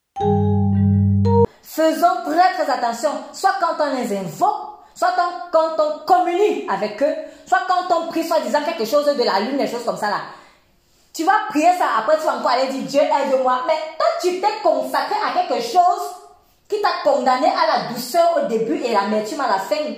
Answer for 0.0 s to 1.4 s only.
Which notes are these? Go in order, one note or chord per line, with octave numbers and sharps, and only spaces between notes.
G5
G2 D#3 G3 G#4 G#5
G2 D#3 G3
D3 G3 A#4 A#5